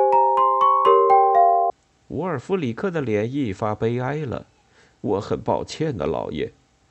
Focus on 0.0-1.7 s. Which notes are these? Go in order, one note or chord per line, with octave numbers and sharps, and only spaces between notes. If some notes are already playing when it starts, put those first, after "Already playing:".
Already playing: G4 C5 G#5
A#5
C6
C#6
G4 A#4 C#5 C6
G5
F5